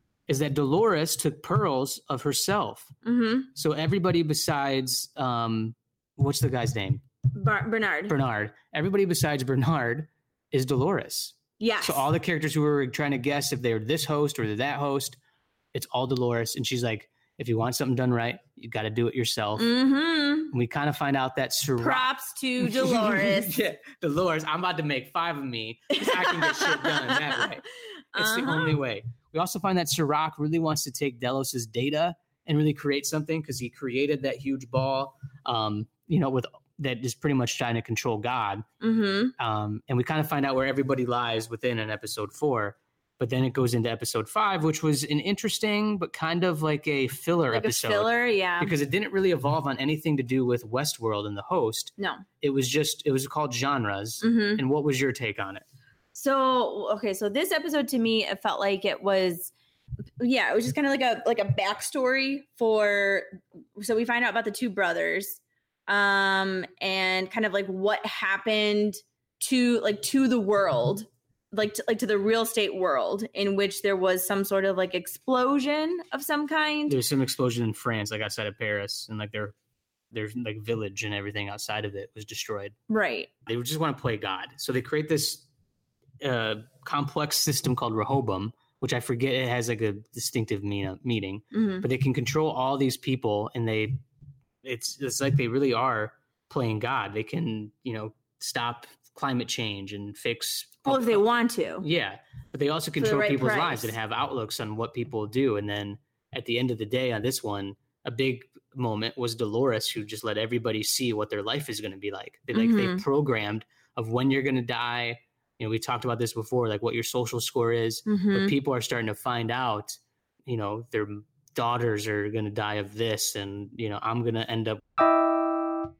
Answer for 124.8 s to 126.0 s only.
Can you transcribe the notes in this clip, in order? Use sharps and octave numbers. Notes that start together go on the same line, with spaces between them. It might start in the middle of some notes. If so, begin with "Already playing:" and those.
E4 D#5 E5 G5 D6 E6